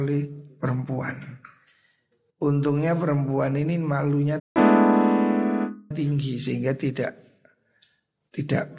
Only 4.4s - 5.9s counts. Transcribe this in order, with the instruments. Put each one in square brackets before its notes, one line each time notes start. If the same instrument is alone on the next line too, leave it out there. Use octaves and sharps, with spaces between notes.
[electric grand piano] G#3 A3 B3 D4 E4